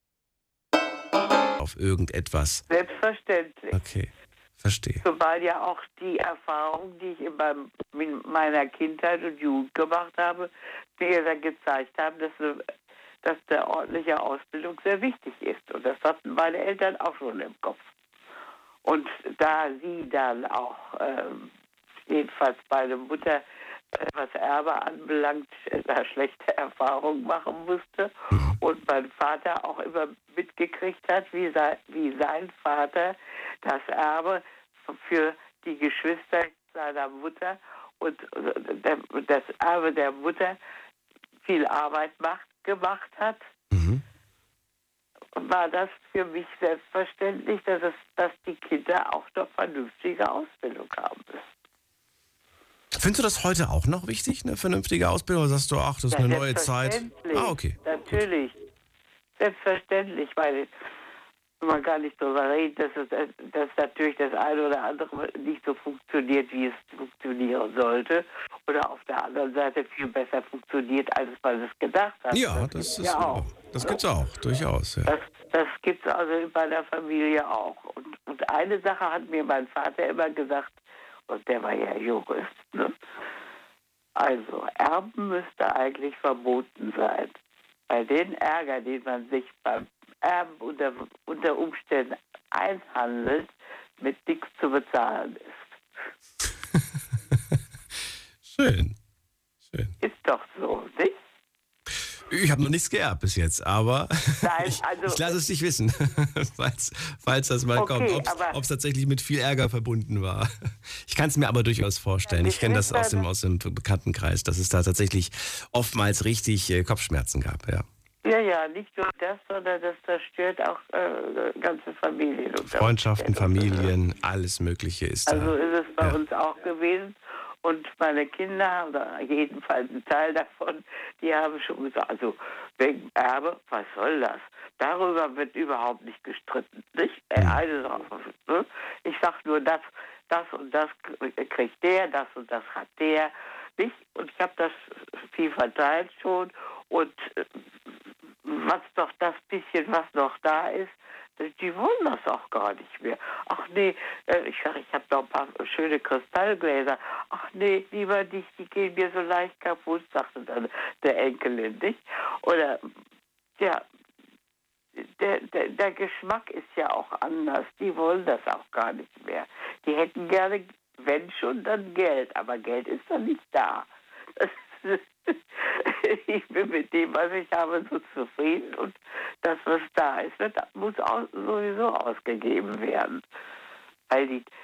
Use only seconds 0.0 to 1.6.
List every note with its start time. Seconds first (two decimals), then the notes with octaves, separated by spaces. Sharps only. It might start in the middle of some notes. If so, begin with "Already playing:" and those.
0.73 C5 E5 F#5
1.13 E3 G3 G#3
1.30 G#3 C#4 D4 A4 C5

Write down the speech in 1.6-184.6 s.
auf irgendetwas. Selbstverständlich. Okay, verstehe. Zumal ja auch die Erfahrung, die ich in, meiner Kindheit und Jugend gemacht habe, mir dann gezeigt haben, dass, eine- dass eine ordentliche Ausbildung sehr wichtig ist. Und das hatten meine Eltern auch schon im Kopf. Und da sie dann auch, ähm, jedenfalls meine Mutter, äh, was Erbe anbelangt, äh, da schlechte Erfahrungen machen musste und mein Vater auch immer mitgekriegt hat, wie sein, wie sein Vater das Erbe für die Geschwister seiner Mutter und äh, das Erbe der Mutter viel Arbeit macht, gemacht hat, war das für mich selbstverständlich, dass, es, dass die Kinder auch noch vernünftige Ausbildung haben müssen. Findest du das heute auch noch wichtig, eine vernünftige Ausbildung? Oder sagst du, ach, das ist Ja, eine neue Zeit? Ah, okay. Natürlich. Selbstverständlich, weil man gar nicht darüber reden, dass, es, dass natürlich das eine oder andere nicht so funktioniert, wie es funktionieren sollte. Oder auf der anderen Seite viel besser funktioniert, als man es gedacht hat. Ja, das ist ja auch. Das gibt's auch, durchaus. Ja. Das, das gibt es also in meiner Familie auch. Und, und eine Sache hat mir mein Vater immer gesagt, und der war ja Jurist. Ne? Also, Erben müsste eigentlich verboten sein. Bei den Ärger, den man sich beim Erben unter, unter Umständen einhandelt, mit nichts zu bezahlen ist. Schön. Ist doch so, nicht? Ich habe noch nichts geerbt bis jetzt, aber Nein, ich, also- ich lasse es dich wissen, falls, falls das mal Okay, kommt, ob es tatsächlich mit viel Ärger verbunden war. Ich kann es mir aber durchaus vorstellen. Ich kenne das aus dem, aus dem Bekanntenkreis, dass es da tatsächlich oftmals richtig äh, Kopfschmerzen gab. Ja. Ja, ja, nicht nur das, sondern das zerstört auch äh, ganze Familien. Freundschaften. Familien, alles Mögliche ist Also da. ist es bei uns auch gewesen. Und meine Kinder, oder jedenfalls ein Teil davon, die haben schon gesagt, also wegen Erbe, was soll das? Darüber wird überhaupt nicht gestritten. Nicht? Äh, Eine Sache, ne? Ich sag nur, das, das und das kriegt der, das und das hat der. Nicht? Und ich habe das viel verteilt schon. Und äh, was doch das bisschen, was noch da ist, die wollen das auch gar nicht mehr. Ach nee, äh, ich sage, ich habe noch ein paar schöne Kristallgläser. Ach nee, lieber nicht, die gehen mir so leicht kaputt, sagte dann der Enkelin, nicht? Oder, ja, der, der, der Geschmack ist ja auch anders. Die wollen das auch gar nicht mehr. Die hätten gerne, wenn schon, dann Geld. Aber Geld ist dann nicht da. Das, ich bin mit dem, was ich habe, so zufrieden. Und das, was da ist, wird, muss auch sowieso ausgegeben werden. Weil die